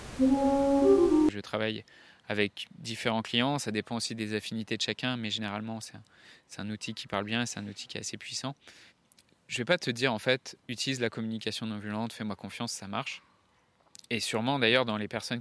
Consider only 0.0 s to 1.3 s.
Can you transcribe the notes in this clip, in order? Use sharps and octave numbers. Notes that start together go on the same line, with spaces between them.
C4
C#4
G4
F4
D#4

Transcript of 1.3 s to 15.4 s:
je travaille avec différents clients. Ça dépend aussi des affinités de chacun, mais généralement c'est un, outil qui parle bien, c'est un outil qui est assez puissant. Je vais pas te dire en fait utilise la communication non violente, fais-moi confiance, ça marche. Et sûrement d'ailleurs dans les personnes